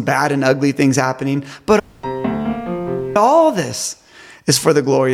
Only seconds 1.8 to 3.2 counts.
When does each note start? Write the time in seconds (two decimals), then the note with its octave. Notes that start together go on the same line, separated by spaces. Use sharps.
2.03 C3 A#5
2.24 D2
2.45 A#3
2.66 F3
2.87 C3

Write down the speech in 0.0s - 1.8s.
bad and ugly things happening, but